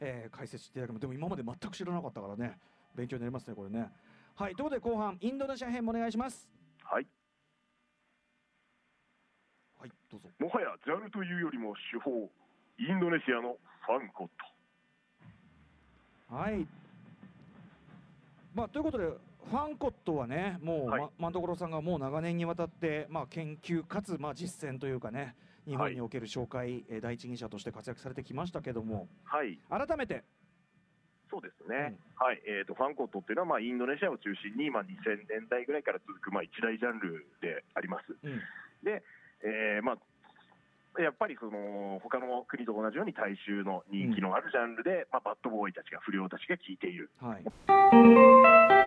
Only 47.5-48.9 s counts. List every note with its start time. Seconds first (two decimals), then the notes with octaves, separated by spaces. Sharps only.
47.69 G4
47.92 A#3
48.05 A#3
48.16 C5
48.44 E5
48.70 G4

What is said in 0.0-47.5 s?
えー解説していただきますでも今まで全く知らなかったからね。勉強になりますねこれね。はいということで後半インドネシア編もお願いします。はい、はいどうぞ。もはやジャンルというよりも手法、インドネシアのファンコット。はい。まあ、ということで、ファンコットはね、もう、はいま、万所さんがもう長年にわたって、まあ、研究かつ、まあ、実践というかね。日本における紹介、えー第一人者として活躍されてきましたけども、はい、改めて。そうですね、はいえーと、ファンコットっていうのは、まあ、インドネシアを中心に、まあ、2000年代ぐらいから続く、まあ、一大ジャンルであります。うん。で、えーまあやっぱりその他の国と同じように大衆の人気のあるジャンルで、まあ、バッドボーイたちが、不良たちが聴いている、はいお。